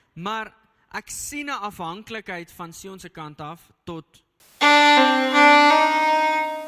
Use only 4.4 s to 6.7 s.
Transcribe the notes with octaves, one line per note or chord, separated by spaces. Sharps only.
D4
C4
D4
D#4